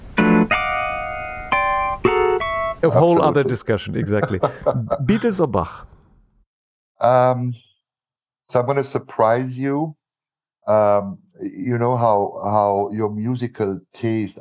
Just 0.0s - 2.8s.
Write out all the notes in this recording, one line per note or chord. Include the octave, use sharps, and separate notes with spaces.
F3 F#3 A3 D4 B4
D#5 F5 F#5 A5 D6
D5 G5 C6
F#4 G#4 A4 F#5 A#5
E5 C#6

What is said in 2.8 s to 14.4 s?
A whole absolutely. other discussion. Exactly. Beatles or Bach? Um, so I'm going to surprise you. Um, you know how how your musical taste.